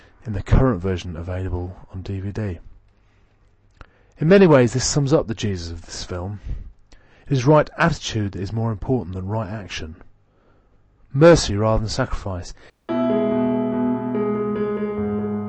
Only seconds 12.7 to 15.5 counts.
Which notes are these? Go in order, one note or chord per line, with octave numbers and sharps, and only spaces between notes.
B2 E4
G#3
B2
G#3
B2
B2
G#3
G#3
G#3
G#3
G#2
G#3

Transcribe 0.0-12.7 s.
in the current version available on DVD. In many ways, this sums up the Jesus of this film. It is right attitude that is more important than right action. Mercy rather than sacrifice,